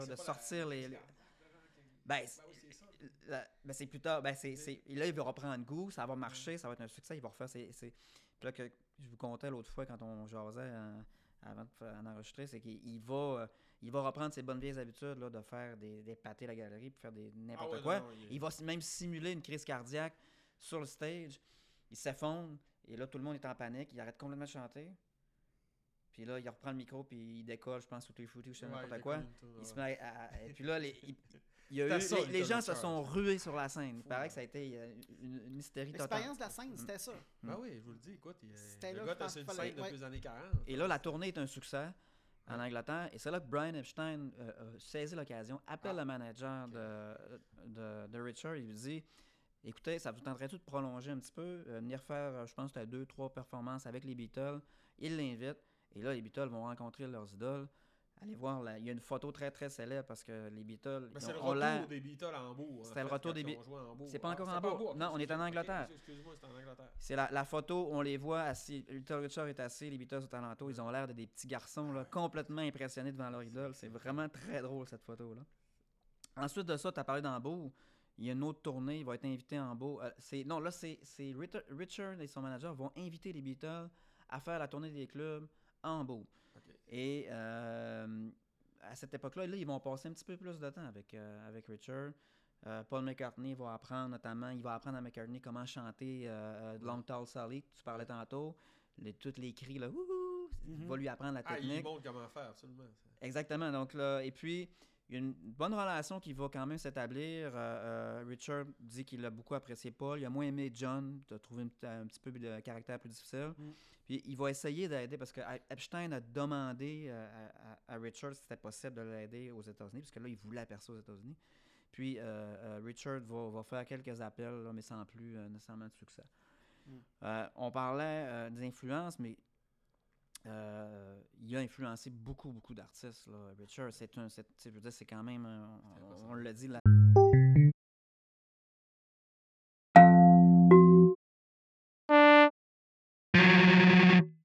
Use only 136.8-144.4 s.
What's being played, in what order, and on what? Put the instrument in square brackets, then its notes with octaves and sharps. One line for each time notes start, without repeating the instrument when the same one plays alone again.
[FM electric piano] G#2
G4
C3
D3
[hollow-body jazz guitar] F2 [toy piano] F5
[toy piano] F#4
[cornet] D4
[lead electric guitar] F3 F#3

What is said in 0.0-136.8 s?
c'est de la- sortir les, les- Ben, c'est- Ben c'est ben, c'est plus tard. Ben, c'est, c'est- Là, il va reprendre goût, ça va marcher, ça va être un succès, il va refaire ses. ses- Puis là, que je vous contais l'autre fois quand on jasait avant de faire- en enregistrer, c'est qu'il il va, Il va reprendre ses bonnes vieilles habitudes là, de faire des, des pâtés à la galerie, puis faire des n'importe Ah ouais, quoi. non, non, il- Il va même simuler une crise cardiaque sur le stage. Il s'effondre, et là, tout le monde est en panique. Il arrête complètement de chanter. Puis là, il reprend le micro, puis il décolle, je pense, sous les footy ou je sais n'importe quoi. tout, Il se met à- Et puis là, les, il, il y a C'était eu, ça, les, le les gens se sont rués sur la scène. Il paraît ouais. que ça a été euh, une, une hystérie totale. L'expérience de la scène, c'était ça. Ben oui, je vous le dis, écoute, il, C'était le là, gars une scène depuis les années 40. Et là, la tournée est un succès en Angleterre. Et c'est là que Brian Epstein euh, a saisi l'occasion, appelle Ah, le manager de, de, de Richard et lui dit Écoutez, ça vous tenterait-tu de prolonger un petit peu, euh, venir faire, euh, je pense, deux, trois performances avec les Beatles? Il l'invite. Et là, les Beatles vont rencontrer leurs idoles. Allez voir, là, il y a une photo très, très célèbre parce que les Beatles. Mais c'est le retour des Beatles en Hambourg. en C'était le retour des ils Be- ont joué à Hambourg. C'est pas Ah, encore en Hambourg. Non, on est en Angleterre. Excuse-moi, c'était en Angleterre. C'est la, la photo, on les voit assis. Little Richard est assis, les Beatles sont alentour. Ils ont l'air de des petits garçons là, complètement impressionnés devant leur idole. C'est vraiment très drôle cette photo-là. Ensuite de ça, tu as parlé d'Hambourg. Il y a une autre tournée, il va être invité en. Euh, c'est, non, là, c'est, c'est Richard et son manager vont inviter les Beatles à faire la tournée des clubs en. Ok. Et euh, à cette époque-là, là, ils vont passer un petit peu plus de temps avec, euh, avec Richard. Euh, Paul McCartney va apprendre notamment, il va apprendre à McCartney comment chanter Long Tall Sally, que tu parlais tantôt. Les, tous les cris, là, wouhou, il va lui apprendre la Ah, il technique. montre comment faire, absolument. Exactement. Donc là, et puis, il y a une bonne relation qui va quand même s'établir. Euh, euh, Richard dit qu'il a beaucoup apprécié Paul. Il a moins aimé John. As trouvé un, petit- un petit peu de caractère plus difficile. Mm. Puis il va essayer d'aider parce que Epstein a demandé euh, à, à- à Richard si c'était possible de l'aider aux États-Unis, parce que là, il voulait percer aux États-Unis. Puis euh, Richard va, va faire quelques appels, là, mais sans plus nécessairement de succès. Mm. On parlait des influences, mais euh, il a influencé beaucoup, beaucoup d'artistes. là. Richard, c'est un, c'est, je veux dire, c'est quand même, on, on l'a dit, la,